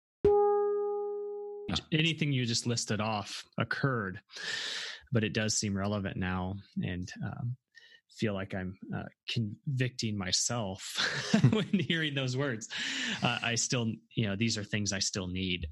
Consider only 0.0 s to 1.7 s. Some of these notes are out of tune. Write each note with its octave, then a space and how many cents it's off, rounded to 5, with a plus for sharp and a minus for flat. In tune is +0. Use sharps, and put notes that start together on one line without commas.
G#4 -20